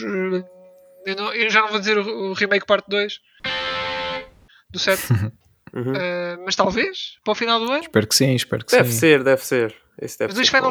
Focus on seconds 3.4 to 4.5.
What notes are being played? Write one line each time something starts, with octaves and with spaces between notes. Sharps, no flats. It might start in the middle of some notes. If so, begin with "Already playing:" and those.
C4 A4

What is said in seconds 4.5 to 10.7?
do 7, Uhum. eh, mas talvez para o final do ano. Espero que sim, espero que Deve sim. ser, deve ser. Esse deve Mas dois Final.